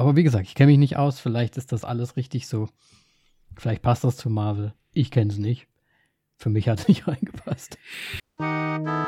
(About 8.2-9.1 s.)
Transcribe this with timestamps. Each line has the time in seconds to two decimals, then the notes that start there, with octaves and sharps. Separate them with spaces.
8.39 D#3 D#4 G4 D#5 F#5
8.85 B3 E4 A4